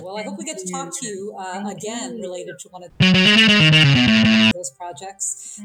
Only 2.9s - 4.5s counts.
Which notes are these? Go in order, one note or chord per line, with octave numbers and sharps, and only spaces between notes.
F#3
F#3
G#3
A3
G#3
D#3
D#3
C#3
B2
A2
A2